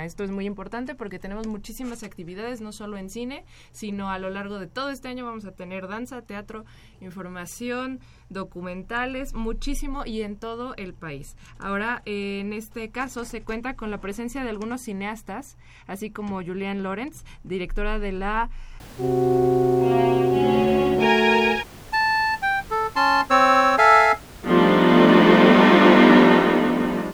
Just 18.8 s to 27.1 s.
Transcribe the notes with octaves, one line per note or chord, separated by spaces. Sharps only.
C3 F#4
A#3
D2 C#4
A3 A#4 G#5
A5
G5
A4
C#4 A5 C6
C4 C#5 E6
A4 E5 F5 G#5
F3 G3 A3 B3 D4 D#4